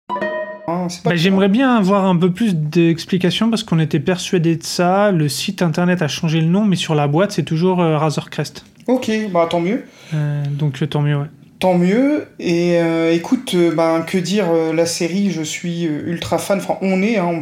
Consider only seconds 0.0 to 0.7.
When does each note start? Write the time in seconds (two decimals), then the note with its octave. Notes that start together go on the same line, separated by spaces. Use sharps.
0.09 B5
0.15 D5
0.21 D#5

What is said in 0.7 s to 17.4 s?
hein. Bah, J'aimerais bien avoir un peu plus d'explications parce qu'on était persuadé de ça. Le site internet a changé le nom, mais sur la boîte, c'est toujours euh, Razor Crest. Ok, bah tant mieux. Euh, donc euh, tant mieux, ouais. Tant mieux. Et écoute, ben, que dire, la série, je suis ultra fan, enfin on est, hein, on